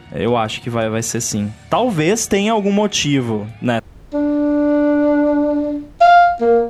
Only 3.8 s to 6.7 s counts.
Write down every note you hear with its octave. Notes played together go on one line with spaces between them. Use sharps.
D4
F5
A#3